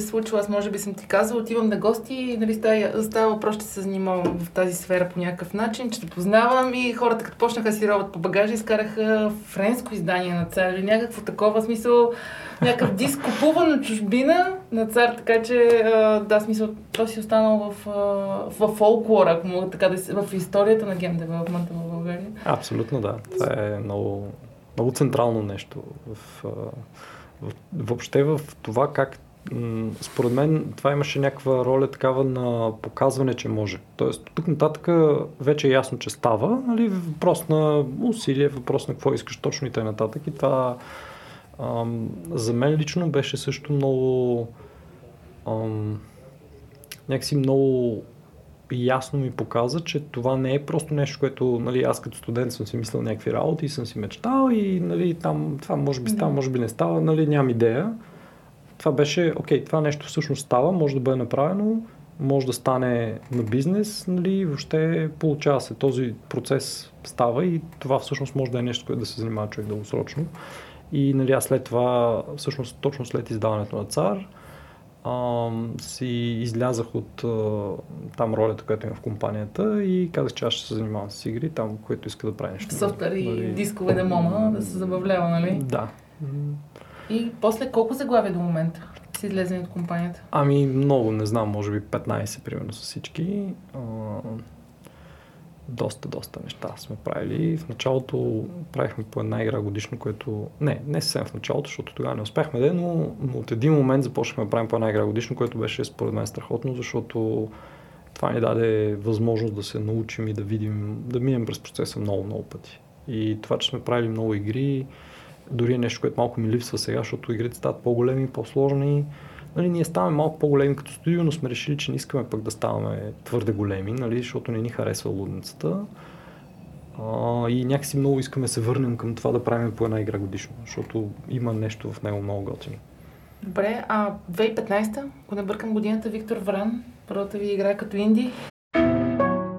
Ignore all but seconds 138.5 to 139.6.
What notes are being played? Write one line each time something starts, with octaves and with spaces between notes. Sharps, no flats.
D#2 A2 C3 B3 E4
F#3 C#5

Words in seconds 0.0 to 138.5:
случило, аз може би съм ти казал, отивам на гости и нали, става, става въпрос, ще се занимавам в тази сфера по някакъв начин, че те познавам и хората като почнаха си робят по багажа, изкараха френско издание на цар или някакво такова смисъл, някакъв диск купуван на чужбина на цар, така че да, смисъл, то си останал в, в фолклора, ако мога така да си, в историята на гейм девелопмента в България. Абсолютно да. Това е много, много централно нещо в, в, въобще в това как според мен това имаше някаква роля такава на показване, че може. Тоест, тук нататък вече е ясно, че става. Нали? Въпрос на усилие, въпрос на какво искаш точно и т.н. И това ам, за мен лично беше също много ам, някакси много ясно ми показа, че това не е просто нещо, което нали, аз като студент съм си мислил някакви работи и съм си мечтал и нали, там това може би става, може би не става, нали, нямам идея. Това беше, окей, това нещо всъщност става, може да бъде направено, може да стане на бизнес, нали, въобще получава се. Този процес става и това всъщност може да е нещо, което да се занимава човек дългосрочно. И нали, аз след това, всъщност точно след издаването на Цар, а, си излязах от а, там ролята, която имам в компанията и казах, че аз ще се занимавам с игри, там, което иска да прави нещо. Софтуер и нали... дискове на мома, да се забавлява, нали? Да. И после колко заглавия до момента си излезени от компанията? Ами много, не знам, може би 15 примерно с всички. А, доста, доста неща сме правили. В началото правихме по една игра годишно, което... Не, не съвсем в началото, защото тогава не успяхме да, но, но от един момент започнахме да правим по една игра годишно, което беше според мен страхотно, защото това ни даде възможност да се научим и да видим, да минем през процеса много, много пъти. И това, че сме правили много игри, дори е нещо, което малко ми липсва сега, защото игрите стават по-големи, по-сложни. Нали, ние ставаме малко по-големи като студио, но сме решили, че не искаме пък да ставаме твърде големи, нали, защото не ни харесва лудницата. А, и някакси много искаме да се върнем към това да правим по една игра годишно, защото има нещо в него много готино. Добре, а 2015-та, ако не бъркам годината, Виктор Вран, първата ви игра като инди.